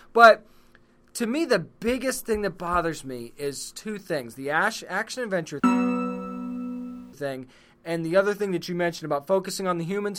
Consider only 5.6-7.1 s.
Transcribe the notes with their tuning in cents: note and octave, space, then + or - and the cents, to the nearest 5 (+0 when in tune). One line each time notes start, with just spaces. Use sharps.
F#3 +45 B3 +0 E6 +0